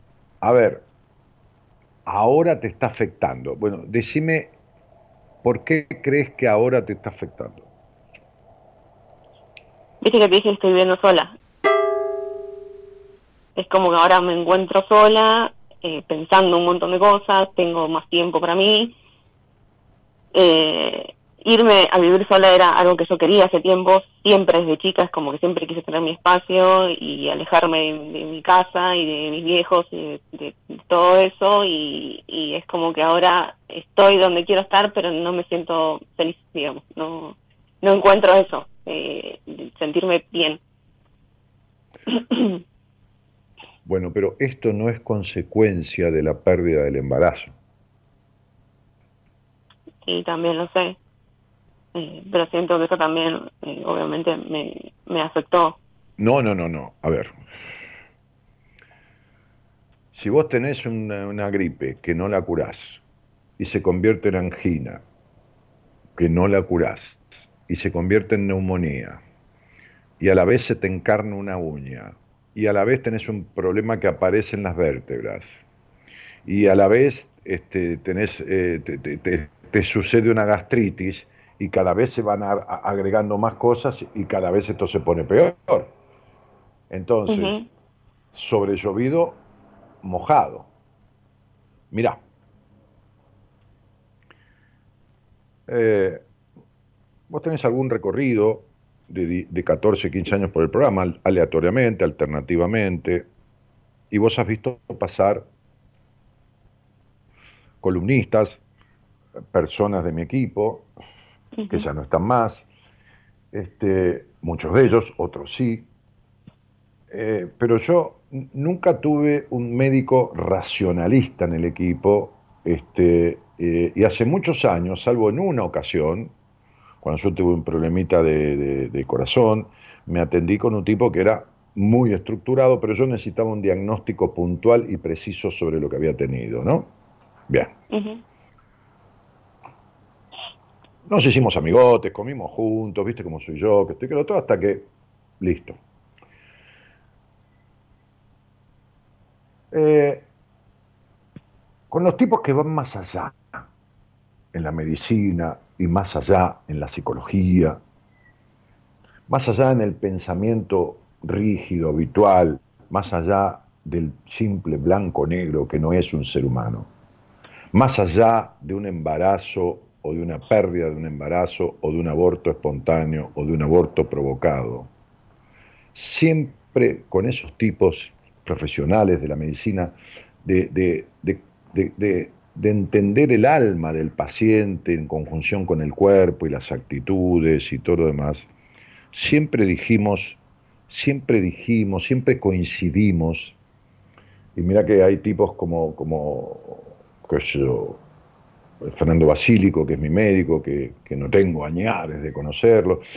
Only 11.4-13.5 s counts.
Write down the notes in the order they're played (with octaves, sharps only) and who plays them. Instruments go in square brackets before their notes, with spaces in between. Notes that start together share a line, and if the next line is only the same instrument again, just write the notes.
[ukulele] G4 G#4 E5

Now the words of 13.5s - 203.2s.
Es como que ahora me encuentro sola, eh, pensando un montón de cosas, tengo más tiempo para mí. Eh, irme a vivir sola era algo que yo quería hace tiempo, siempre desde chica, es como que siempre quise tener mi espacio y alejarme de, mi casa y de mis viejos y de, todo eso y, es como que ahora estoy donde quiero estar pero no me siento feliz, digamos, no, no encuentro eso, eh, sentirme bien. Bueno, pero esto no es consecuencia de la pérdida del embarazo. Sí, también lo sé eh, pero siento que eso también eh, obviamente me, afectó. No, no, no, no. A ver. Si vos tenés una, gripe que no la curás y se convierte en angina, que no la curás y se convierte en neumonía y a la vez se te encarna una uña y a la vez tenés un problema que aparece en las vértebras y a la vez este, tenés, eh, te sucede una gastritis, y cada vez se van agregando más cosas y cada vez esto se pone peor. Entonces, sobre llovido, mojado. Mirá, eh, vos tenés algún recorrido de, de 14, 15 años por el programa, aleatoriamente, alternativamente, y vos has visto pasar columnistas, personas de mi equipo, que ya no están más, este, muchos de ellos, otros sí, eh, pero yo nunca tuve un médico racionalista en el equipo, este, eh, y hace muchos años, salvo en una ocasión, cuando yo tuve un problemita de, de, corazón, me atendí con un tipo que era muy estructurado, pero yo necesitaba un diagnóstico puntual y preciso sobre lo que había tenido, ¿no? Bien. Nos hicimos amigotes, comimos juntos, viste cómo soy yo, que estoy que lo todo, hasta que, listo. Eh, con los tipos que van más allá en la medicina y más allá en la psicología, más allá en el pensamiento rígido, habitual, más allá del simple blanco-negro que no es un ser humano, más allá de un embarazo o de una pérdida de un embarazo o de un aborto espontáneo o de un aborto provocado. Siempre con esos tipos profesionales de la medicina, de, entender el alma del paciente en conjunción con el cuerpo y las actitudes y todo lo demás, siempre dijimos, siempre dijimos, siempre coincidimos, y mira que hay tipos como, como qué yo, Fernando Basílico, que es mi médico, que, no tengo añares de conocerlo,